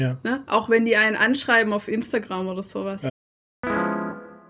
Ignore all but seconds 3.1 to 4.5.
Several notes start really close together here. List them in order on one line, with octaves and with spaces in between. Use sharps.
B3 E4 G#3 C#4 F3